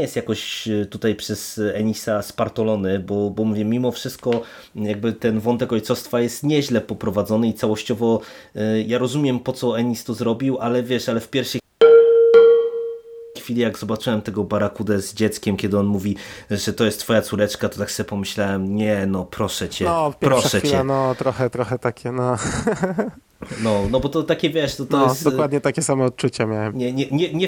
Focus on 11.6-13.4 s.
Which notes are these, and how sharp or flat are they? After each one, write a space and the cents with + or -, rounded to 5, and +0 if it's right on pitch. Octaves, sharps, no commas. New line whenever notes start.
A#4 -20
A#4 -10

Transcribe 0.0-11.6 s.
jest jakoś e, tutaj przez Enisa spartolony, bo, bo mówię, mimo wszystko jakby ten wątek ojcostwa jest nieźle poprowadzony i całościowo e, ja rozumiem po co Enis to zrobił, ale wiesz, ale w pierwszej